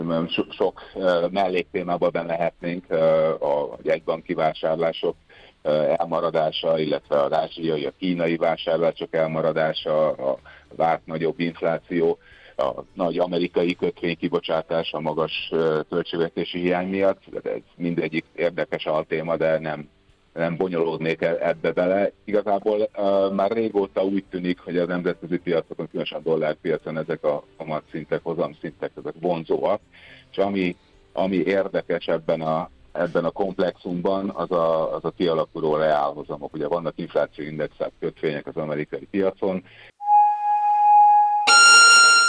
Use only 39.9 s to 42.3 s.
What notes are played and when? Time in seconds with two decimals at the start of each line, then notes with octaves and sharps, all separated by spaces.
40.01 G#5
41.48 F6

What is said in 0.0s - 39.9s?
so, sok melléktémában benne lehetnénk, a jegybanki vásárlások elmaradása, illetve az ázsiai, a kínai vásárlások elmaradása, a várt nagyobb infláció, a nagy amerikai kötvény kibocsátása a magas költségvetési hiány miatt. Ez mindegyik érdekes altéma, de nem nem bonyolódnék ebbe bele. Igazából uh, már régóta úgy tűnik, hogy a nemzetközi piacokon, különösen a dollárpiacon ezek a kamatszintek, hozamszintek, ezek vonzóak, és ami, ami érdekes ebben a, ebben a komplexumban, az a, az a kialakuló reálhozamok. Ugye vannak inflációindexelt kötvények az amerikai piacon,